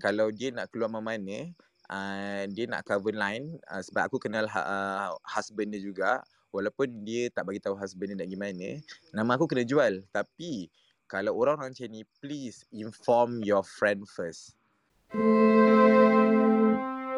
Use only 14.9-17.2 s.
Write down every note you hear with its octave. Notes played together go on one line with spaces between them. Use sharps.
A3 C5 E5
C4